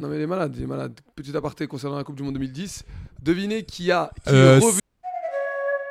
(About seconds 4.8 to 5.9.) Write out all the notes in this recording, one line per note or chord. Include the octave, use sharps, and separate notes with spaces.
F#5
F5
E5
C#5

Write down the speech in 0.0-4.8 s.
Non mais il est malade, il est malade. Petit aparté concernant la Coupe du Monde 2010. Devinez qui a qui Euh, est revenu.